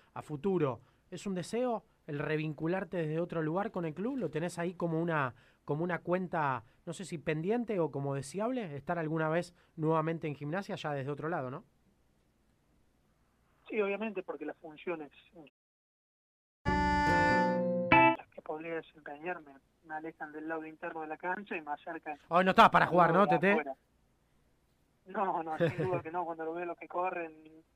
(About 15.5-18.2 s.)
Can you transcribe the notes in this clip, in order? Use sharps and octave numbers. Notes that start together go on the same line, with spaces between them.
E1 C2 F#3 D4
G1 F2 D#3 F3 C5
B2 F#3
C3 E4 A5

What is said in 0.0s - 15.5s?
a futuro. ¿Es un deseo el revincularte desde otro lugar con el club? ¿Lo tenés ahí como una, como una cuenta, no sé si pendiente o como deseable, estar alguna vez nuevamente en Gimnasia ya desde otro lado, no? Sí, obviamente, porque las funciones en